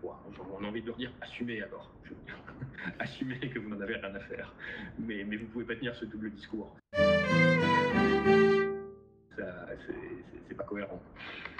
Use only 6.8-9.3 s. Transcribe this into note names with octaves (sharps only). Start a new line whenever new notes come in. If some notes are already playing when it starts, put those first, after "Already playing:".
E2 D3 G3 D5
A2 E3 B3 C5
G2 D3 G3 B3 E4 B4
D2 C3 G3 B3 E4 G4
A2 E3 A3 G4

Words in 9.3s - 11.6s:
Ça, c'est pas cohérent.